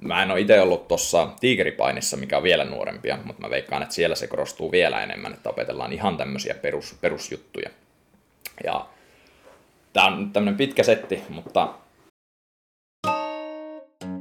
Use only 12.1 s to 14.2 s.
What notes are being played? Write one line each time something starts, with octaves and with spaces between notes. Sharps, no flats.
D#4 C#5 A5 D#6
F#2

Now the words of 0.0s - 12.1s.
Mä en ole itse ollut tuossa tiikeripainissa, mikä on vielä nuorempia, mutta mä veikkaan, että siellä se korostuu vielä enemmän, että opetellaan ihan tämmöisiä perus, perusjuttuja. Ja Tämä on tämmöinen pitkä setti, mutta